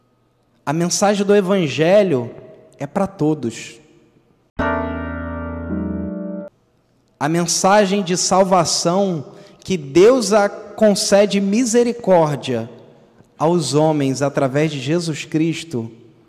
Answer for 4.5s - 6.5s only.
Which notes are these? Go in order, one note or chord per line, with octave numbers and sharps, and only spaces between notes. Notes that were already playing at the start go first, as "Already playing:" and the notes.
E2 A3 B3 C#4 D4 A#4
F#3 G#3 D#4